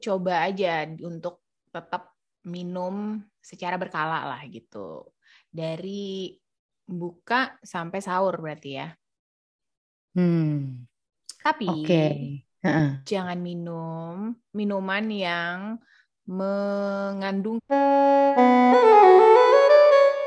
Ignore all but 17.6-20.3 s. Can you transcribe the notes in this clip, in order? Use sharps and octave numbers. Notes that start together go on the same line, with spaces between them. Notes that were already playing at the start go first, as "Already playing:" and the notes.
C#4
B3
B4
A4
G#4
F#4
A4
B4
C#5
D5
C#5